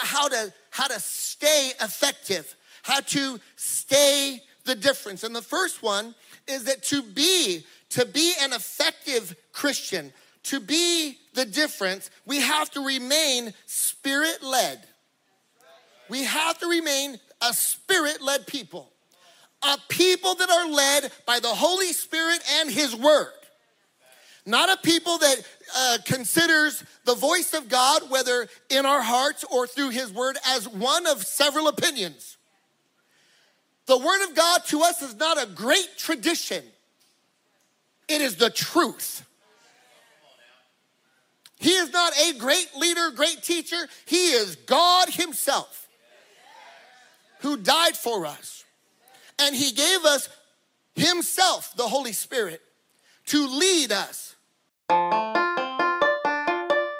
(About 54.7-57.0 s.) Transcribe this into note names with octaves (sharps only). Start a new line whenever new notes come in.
F3
A3
F4
C4
F4
D5
D4
F4
D5